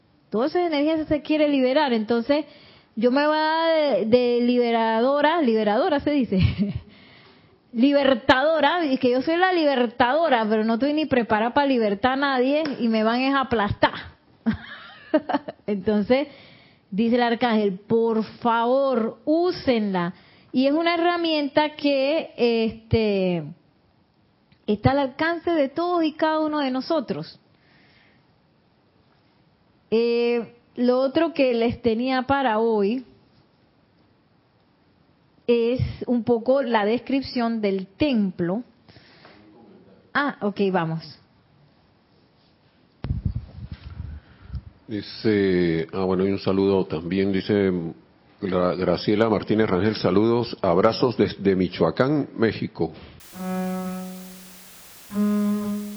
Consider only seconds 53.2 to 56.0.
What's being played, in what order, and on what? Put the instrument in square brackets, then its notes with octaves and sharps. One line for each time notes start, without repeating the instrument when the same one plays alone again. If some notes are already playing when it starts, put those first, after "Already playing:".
[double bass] F#3
G#3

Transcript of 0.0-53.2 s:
Todas esas energías se quiere liberar, entonces yo me voy a de, liberadora, liberadora se dice, libertadora, y que yo soy la libertadora, pero no estoy ni preparada para libertar a nadie y me van a aplastar. Entonces, dice el arcángel, por favor, úsenla. Y es una herramienta que este, está al alcance de todos y cada uno de nosotros. Eh, lo otro que les tenía para hoy es un poco la descripción del templo. Ah, ok, vamos. Dice, ah bueno, hay un saludo también, dice Graciela Martínez Rangel, saludos, abrazos desde Michoacán, México,